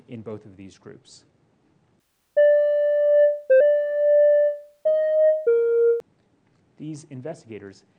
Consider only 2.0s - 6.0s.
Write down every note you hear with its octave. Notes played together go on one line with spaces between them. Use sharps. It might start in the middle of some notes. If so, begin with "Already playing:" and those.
D5
C5
D5
D#5
A#4